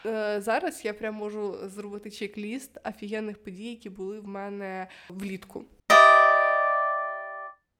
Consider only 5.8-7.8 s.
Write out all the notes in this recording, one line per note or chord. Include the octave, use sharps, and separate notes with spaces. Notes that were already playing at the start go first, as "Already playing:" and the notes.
E4 G4 D5 D#5